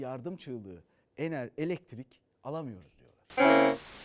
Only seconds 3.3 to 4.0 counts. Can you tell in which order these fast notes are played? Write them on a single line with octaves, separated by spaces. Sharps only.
C4 C#4 C#3 E4 A#3